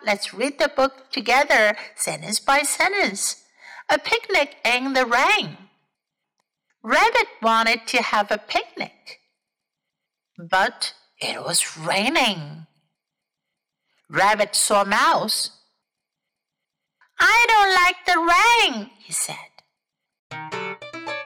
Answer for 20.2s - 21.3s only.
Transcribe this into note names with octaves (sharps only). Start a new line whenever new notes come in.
D#3
D3 F#3 G3 A4
D5
E4
C#5 D5 A5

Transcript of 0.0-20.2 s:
Let's read the book together, sentence by sentence. A picnic in the rain. Rabbit wanted to have a picnic, but it was raining. Rabbit saw Mouse. I don't like the rain, he said.